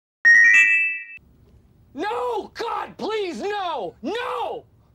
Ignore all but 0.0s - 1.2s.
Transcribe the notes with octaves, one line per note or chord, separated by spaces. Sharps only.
A#6
B6
D7
E7